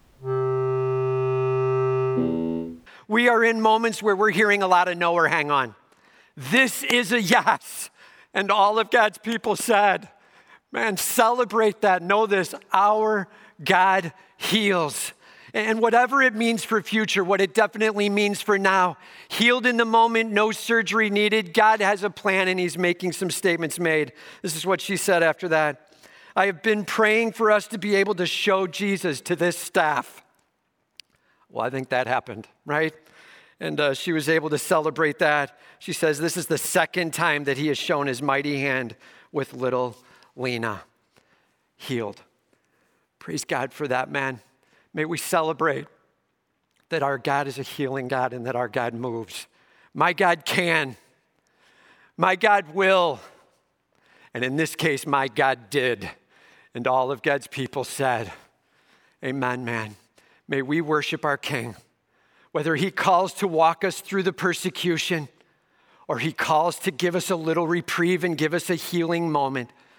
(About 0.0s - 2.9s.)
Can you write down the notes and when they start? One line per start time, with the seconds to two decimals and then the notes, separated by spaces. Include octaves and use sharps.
0.19 C3
2.16 E2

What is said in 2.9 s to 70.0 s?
We are in moments where we're hearing a lot of no or hang on. This is a yes. And all of God's people said, Man, celebrate that. Know this our God heals. And whatever it means for future, what it definitely means for now, healed in the moment, no surgery needed. God has a plan and He's making some statements made. This is what she said after that. I have been praying for us to be able to show Jesus to this staff. Well, I think that happened, right? And uh, she was able to celebrate that. She says, This is the second time that he has shown his mighty hand with little Lena healed. Praise God for that, man. May we celebrate that our God is a healing God and that our God moves. My God can, my God will, and in this case, my God did. And all of God's people said, Amen, man. May we worship our King whether He calls to walk us through the persecution or He calls to give us a little reprieve and give us a healing moment,